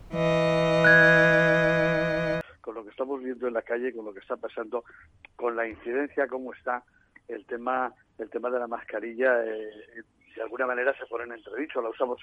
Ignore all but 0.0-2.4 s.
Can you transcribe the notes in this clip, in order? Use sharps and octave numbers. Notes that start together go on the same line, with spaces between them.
E3 D#5
F#6 G#6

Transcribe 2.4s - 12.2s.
con lo que estamos viendo en la calle, con lo que está pasando, con la incidencia como está, el tema, el tema de la mascarilla, eh, de alguna manera se pone en entredicho. La usamos